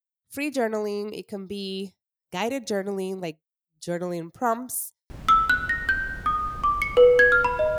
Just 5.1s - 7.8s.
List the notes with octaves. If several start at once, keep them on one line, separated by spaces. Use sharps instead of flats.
E6
F#6
A#6
G6
D#6
D6
C#7
B4
G#6
F6
B5
D#5